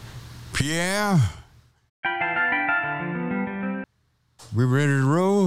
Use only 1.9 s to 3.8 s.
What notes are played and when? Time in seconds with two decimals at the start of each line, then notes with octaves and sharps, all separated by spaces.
2.05 F4 G5 B5
2.21 E3 F5 A5
2.36 B3 F5 A5
2.52 D4 G5 B5
2.68 E4 F5 A5
2.83 D3
3.00 F3
3.15 B3
3.31 G3
3.47 G3
3.63 C4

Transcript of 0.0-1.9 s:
Pierre,